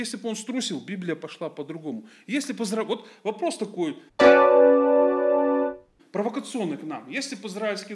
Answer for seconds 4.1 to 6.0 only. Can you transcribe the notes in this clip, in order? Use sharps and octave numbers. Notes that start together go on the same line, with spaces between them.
C#4 F#4 B4 D5 A5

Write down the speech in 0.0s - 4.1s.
если бы он струсил, Библия пошла по-другому. Если бы, вот вопрос такой